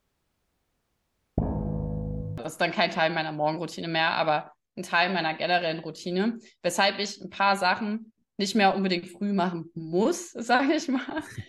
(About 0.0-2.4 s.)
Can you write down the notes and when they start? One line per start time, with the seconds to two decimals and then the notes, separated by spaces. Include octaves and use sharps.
1.37 G#1 E2